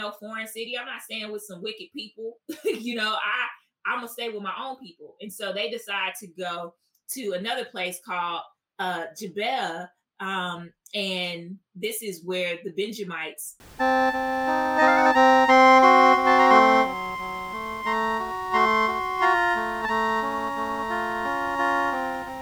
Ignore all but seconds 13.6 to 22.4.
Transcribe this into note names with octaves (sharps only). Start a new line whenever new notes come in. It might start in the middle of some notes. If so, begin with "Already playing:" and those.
C4 A5
C4
D#4
C4 D#5
F5
F#5
A5
C4 A#5
C4 C6
F#4 C6
C4
A5
A#5
A3 C6
F#3
F#3
A3
A3 A#5
F#4
A3 C6
F#4
F4 A#5
A3
A5
A3 A#5
C#4
A3
F4
C#4
F4
C4
C4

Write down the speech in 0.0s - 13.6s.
no foreign city. I'm not staying with some wicked people. you know, I I'm gonna stay with my own people. And so they decide to go to another place called uh Gibeah. Um, and this is where the Benjamites